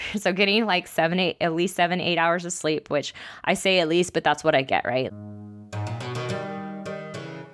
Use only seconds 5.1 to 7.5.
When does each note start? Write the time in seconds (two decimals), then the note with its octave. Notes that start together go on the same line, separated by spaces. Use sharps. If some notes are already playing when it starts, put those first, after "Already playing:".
Already playing: G#2
5.73 G#2
5.87 A#2
6.00 B2
6.15 B2 D#3
6.29 D#3 G3
6.86 D#3 G3
7.14 C#3 E3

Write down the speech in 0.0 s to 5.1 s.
So, getting like seven, eight, at least seven, eight hours of sleep, which I say at least, but that's what I get, right?